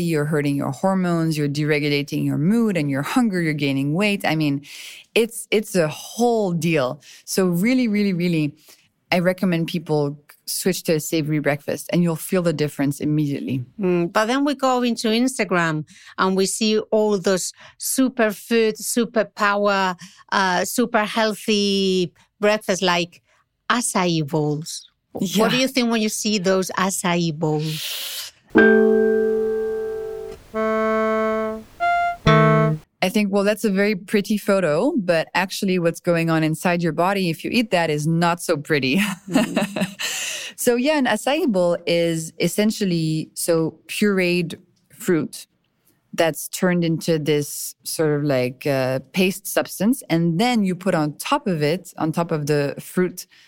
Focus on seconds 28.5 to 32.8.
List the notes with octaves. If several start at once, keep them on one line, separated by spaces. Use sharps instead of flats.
A3 G4 G6
A3
F5
D#3 A3